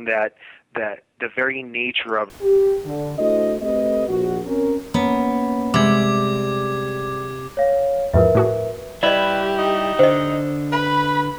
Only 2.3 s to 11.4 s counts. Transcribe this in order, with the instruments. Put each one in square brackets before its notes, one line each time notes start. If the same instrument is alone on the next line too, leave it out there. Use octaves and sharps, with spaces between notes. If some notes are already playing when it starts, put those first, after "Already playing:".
[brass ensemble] G4
D3
A3 D4 E4 F#4 C5 D#5
A3 C4 G4 A4 B4 D#5
A#1 F#4
C4 C#4 A#4
[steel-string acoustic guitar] A#3 C#4 C#5 [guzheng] B3
[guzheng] C3 [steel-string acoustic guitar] G3 G#3 [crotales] D6 G#6
[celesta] C#5 F5
[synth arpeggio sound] E2 G#2 F3 [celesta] A#4 B4 E5
[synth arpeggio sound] A2 F#4 G#4
[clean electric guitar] G3 E4 [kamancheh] G4 [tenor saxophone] B4 [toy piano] D5 D#5
[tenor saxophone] D#4
[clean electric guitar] D3 [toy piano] C5 D#5
[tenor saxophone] B4 [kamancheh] B5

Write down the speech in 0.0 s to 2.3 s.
that that the very nature of